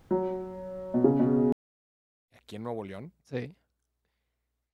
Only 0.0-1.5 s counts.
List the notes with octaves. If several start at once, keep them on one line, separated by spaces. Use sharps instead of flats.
F#3
B2
C#3
B2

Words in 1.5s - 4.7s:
aquí en Nuevo León. Sí.